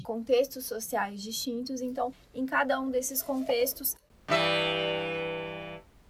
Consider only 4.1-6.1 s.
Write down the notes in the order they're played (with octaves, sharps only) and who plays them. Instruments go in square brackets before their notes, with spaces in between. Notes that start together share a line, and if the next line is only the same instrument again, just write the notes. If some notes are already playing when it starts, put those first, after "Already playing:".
[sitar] G2 E3 E5